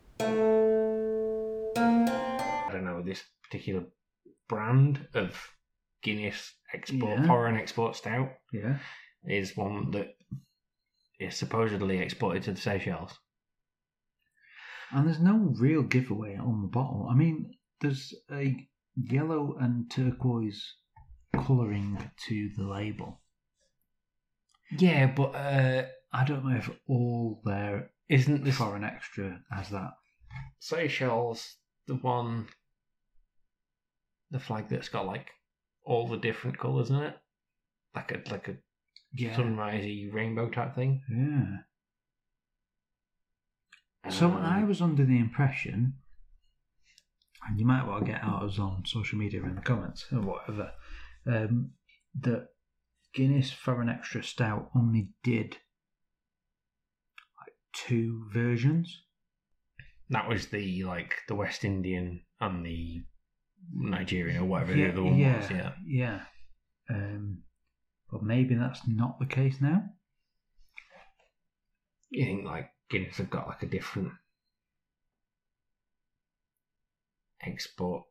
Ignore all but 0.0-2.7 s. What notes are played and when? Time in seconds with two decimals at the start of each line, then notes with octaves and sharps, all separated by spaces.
0.20 A3
1.76 A#3
2.07 C4
2.39 D4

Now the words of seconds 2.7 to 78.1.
don't know, this particular brand of Guinness export Yeah. foreign export stout yeah. is one that is supposedly exported to the Seychelles. And there's no real giveaway on the bottle. I mean, there's a yellow and turquoise colouring to the label. Yeah, but uh, I don't know if all their isn't this foreign extra has that. Seychelles the one, the flag that's got like all the different colours in it, like a like a Yeah. sunrisey rainbow type thing. Yeah. So Um, I was under the impression, and you might well get ours on social media in the comments or whatever, um, that Guinness Foreign Extra Stout only did like two versions. that was the like the West Indian and the Nigerian or whatever yeah, the other one yeah, was. Yeah, yeah. Um, but maybe that's not the case now. you think like Guinness have got like a different export